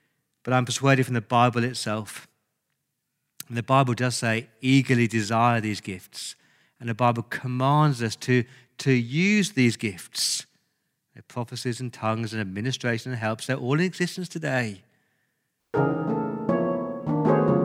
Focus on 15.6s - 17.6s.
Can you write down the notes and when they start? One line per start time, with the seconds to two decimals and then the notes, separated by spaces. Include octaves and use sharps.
15.74 C#3 E3 D#4 G#4 A#4
16.07 A3 A#3 A4
16.49 F3 A#3 B3 E4 C#5
17.07 D#3 A#3 D4
17.25 A3 B3 F#4 G#4 C5 C#5
17.48 C#3 F#3 F4